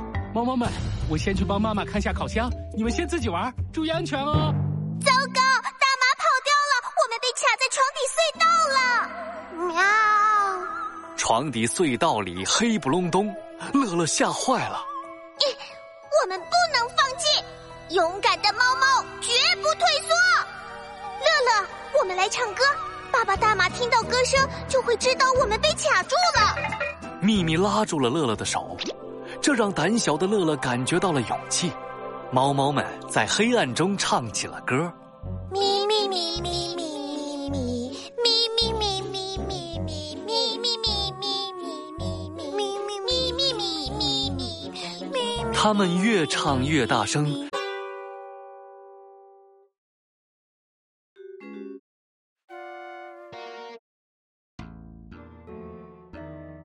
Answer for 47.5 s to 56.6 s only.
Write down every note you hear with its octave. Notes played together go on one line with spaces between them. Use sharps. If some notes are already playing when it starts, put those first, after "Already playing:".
G4 B4 C#5
F#4 G4
G#3 C#4 F4 G#4 B4
C#4 F#4 G4
F4 D5 F#5
F#4 A#4 F5
A1 E2
E2 A#2 D4
D#2 F3 A3 F#4 A4
E2 D#3 F3 D#4 D5 E5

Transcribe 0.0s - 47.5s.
猫猫们，我先去帮妈妈看下烤箱，你们先自己玩，注意安全哦。糟糕，大马跑掉了，我们被卡在床底隧道了。喵！床底隧道里黑不隆咚，乐乐吓坏了。咦，我们不能放弃，勇敢的猫猫绝不退缩。乐乐，我们来唱歌，爸爸大马听到歌声就会知道我们被卡住了。秘密拉住了乐乐的手。这让胆小的乐乐感觉到了勇气。猫猫们在黑暗中唱起了歌。咪咪咪咪咪咪他们越唱越大声，